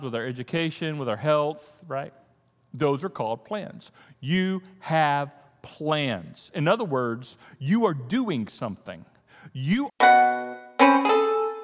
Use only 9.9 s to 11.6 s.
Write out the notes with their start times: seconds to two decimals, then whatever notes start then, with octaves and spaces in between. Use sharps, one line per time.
10.00 B2 F#5
10.79 C4 C#4 B4 C5
11.05 G#4 A4